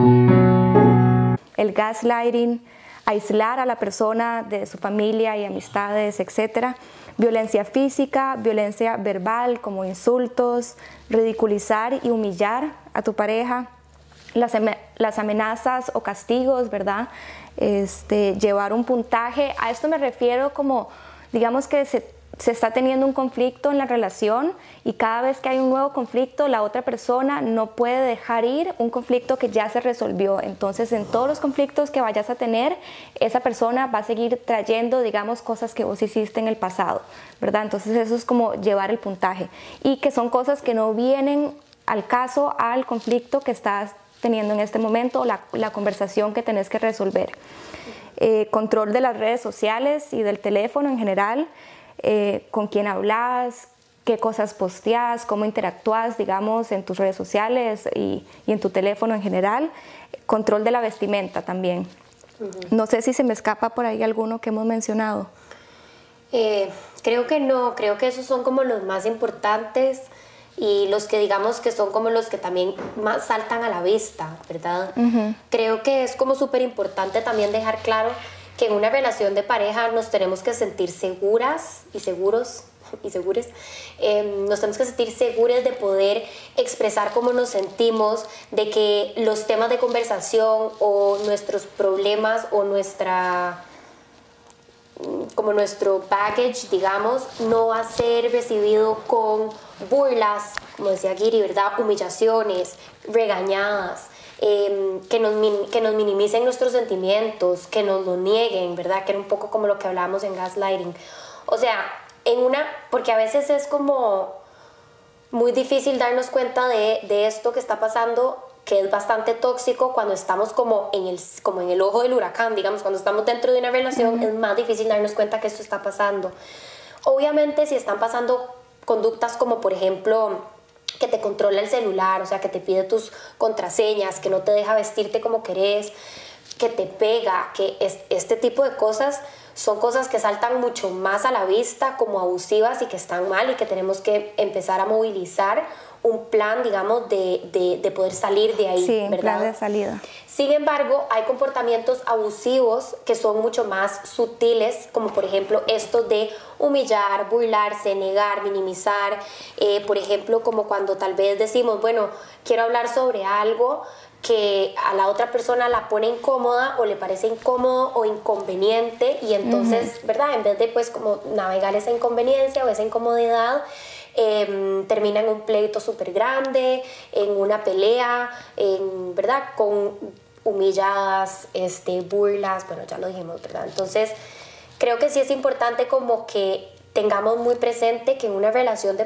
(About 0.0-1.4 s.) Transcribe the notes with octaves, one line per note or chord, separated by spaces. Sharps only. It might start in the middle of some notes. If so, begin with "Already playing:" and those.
Already playing: B2 F#4
F#3
B2 G#4